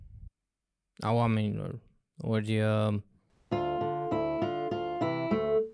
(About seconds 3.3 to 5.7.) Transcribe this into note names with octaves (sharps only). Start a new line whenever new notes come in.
D2 F4
D3
D2 E4
D3 F4
D2 F4
C3 E3 E4
D2 A3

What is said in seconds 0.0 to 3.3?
a oamenilor, ori uh,